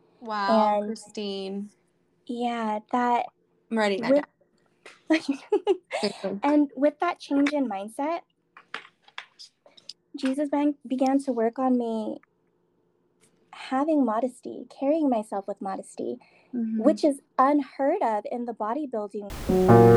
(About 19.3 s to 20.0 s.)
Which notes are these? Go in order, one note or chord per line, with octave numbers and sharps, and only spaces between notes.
F#3
A#2